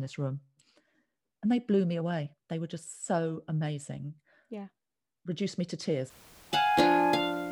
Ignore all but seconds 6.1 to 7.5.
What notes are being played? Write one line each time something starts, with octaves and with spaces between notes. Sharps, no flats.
F5 F#5 G#5 A5
F3 D4 F4
F5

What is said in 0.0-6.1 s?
this room and they blew me away. They were just so amazing. Yeah. Reduced me to tears.